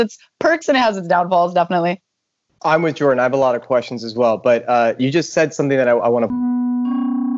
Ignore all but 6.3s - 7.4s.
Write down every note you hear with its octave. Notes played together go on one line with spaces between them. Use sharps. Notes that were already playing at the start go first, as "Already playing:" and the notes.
Already playing: B3
C#4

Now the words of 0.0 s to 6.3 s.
its perks and it has its downfalls, definitely. I'm with Jordan. I have a lot of questions as well, but uh, you just said something that I, I want